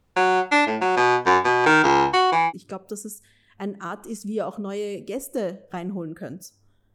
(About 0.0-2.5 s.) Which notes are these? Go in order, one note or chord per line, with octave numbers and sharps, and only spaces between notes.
F#3
D4
A2
F#3
B2
F#2
B2
D#3
C#2
F#4
E3